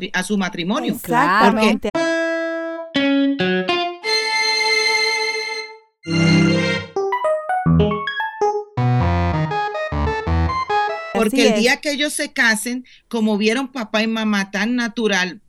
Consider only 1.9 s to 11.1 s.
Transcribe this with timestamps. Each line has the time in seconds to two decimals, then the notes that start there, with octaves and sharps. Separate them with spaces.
1.95 E4
2.96 C#4
3.40 F#3
3.69 F4
4.05 A4 C7
6.02 G2 E3 F6 C7
6.44 A#4 C5
6.96 G4
7.12 B5
7.24 D#5
7.49 F#5
7.66 E2
7.80 G#3
7.91 C#6
8.07 G#6
8.20 A5
8.41 G#4
8.77 B2
9.00 F2
9.33 D#3
9.51 G#4
9.74 D#5
9.92 D2
10.07 A4
10.27 E2
10.49 C6
10.70 G#4
10.89 E5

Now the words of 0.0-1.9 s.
a su matrimonio. Exactamente.